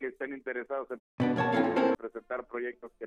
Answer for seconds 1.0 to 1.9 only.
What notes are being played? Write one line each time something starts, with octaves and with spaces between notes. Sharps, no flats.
B2 B3 D4
F2 A#3 C#5 F#5 A5
C4 E4 F4 A4 F5
A#3 F4
C4 C#4 E4 A4 A#4 C5